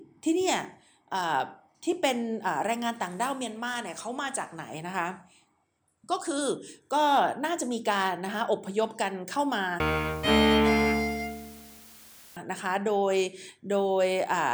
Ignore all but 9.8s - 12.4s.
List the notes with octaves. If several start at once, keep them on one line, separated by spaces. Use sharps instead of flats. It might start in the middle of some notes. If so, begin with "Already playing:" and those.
Already playing: D#2 D#3
D2 D3 D#5
F5